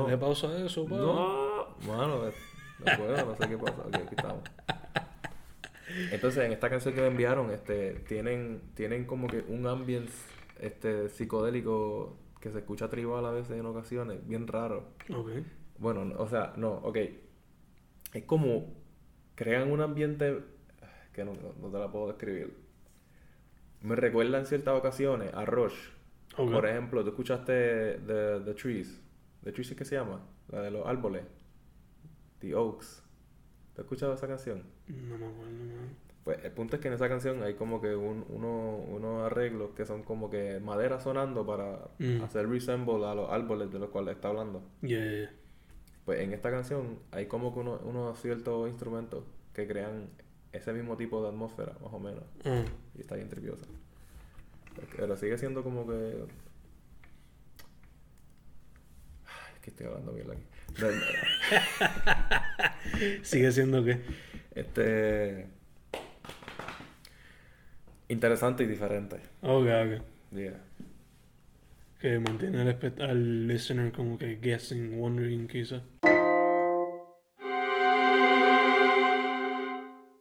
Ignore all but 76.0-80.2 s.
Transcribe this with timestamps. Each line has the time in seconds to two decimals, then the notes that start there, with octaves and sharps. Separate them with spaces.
76.03 F3 D#4 B6
77.42 C4 G4 G#4 F#5 C6